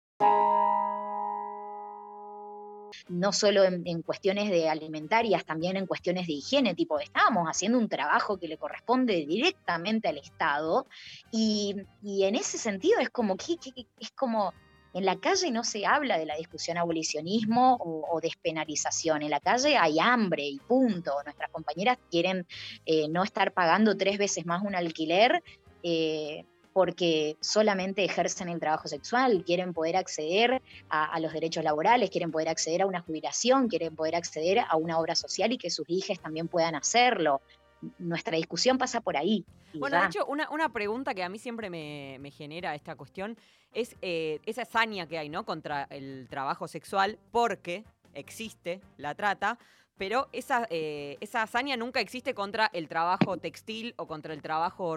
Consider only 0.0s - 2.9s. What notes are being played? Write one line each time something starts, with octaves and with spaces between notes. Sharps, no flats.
G#3 G#5 A#5 B5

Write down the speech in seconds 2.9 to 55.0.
no solo en, cuestiones de alimentarias, también en cuestiones de higiene, tipo, estábamos haciendo un trabajo que le corresponde directamente al Estado y, en ese sentido es como es como en la calle no se habla de la discusión abolicionismo o, despenalización. En la calle hay hambre y punto. Nuestras compañeras quieren eh, no estar pagando tres veces más un alquiler. Eh, porque solamente ejercen el trabajo sexual, quieren poder acceder a, los derechos laborales, quieren poder acceder a una jubilación, quieren poder acceder a una obra social y que sus hijas también puedan hacerlo nuestra discusión pasa por ahí. Bueno, de hecho, una, una, pregunta que a mí siempre me, genera esta cuestión es eh, esa hazaña que hay, ¿no? Contra el trabajo sexual, porque existe la trata, pero esa, eh, esa hazaña nunca existe contra el trabajo textil o contra el trabajo